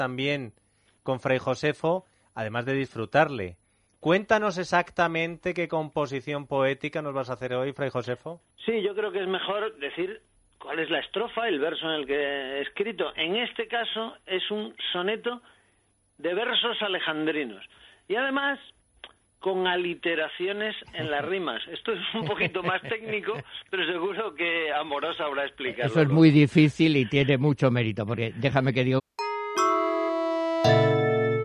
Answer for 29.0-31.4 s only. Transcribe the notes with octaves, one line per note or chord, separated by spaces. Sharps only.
G#4 A#5
E4 F#4 C#6 E6
A#2 C#3 A4 D#5 E5 F#5 A6